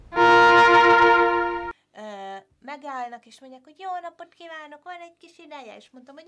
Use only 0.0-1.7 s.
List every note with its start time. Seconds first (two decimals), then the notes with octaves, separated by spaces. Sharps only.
0.14 F4 A#4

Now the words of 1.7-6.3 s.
ö, megállnak, és mondják, hogy jó napot kívánok, van egy kis ideje, és mondtam, hogy